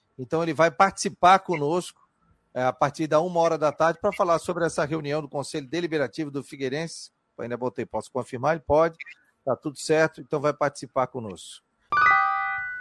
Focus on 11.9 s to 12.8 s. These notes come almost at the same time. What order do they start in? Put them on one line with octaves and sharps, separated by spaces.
D6 F#6 D#6 B6 G5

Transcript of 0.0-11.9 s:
Então ele vai participar conosco é, a partir da uma hora da tarde para falar sobre essa reunião do Conselho Deliberativo do Figueirense. Ainda botei, posso confirmar? Ele pode, tá tudo certo, então vai participar conosco.